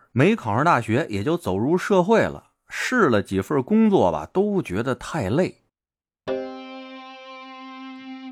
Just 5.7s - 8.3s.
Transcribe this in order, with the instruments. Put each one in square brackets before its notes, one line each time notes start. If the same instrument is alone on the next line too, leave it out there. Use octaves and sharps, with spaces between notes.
[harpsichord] C3 [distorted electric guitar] C4 [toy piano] C5 D#5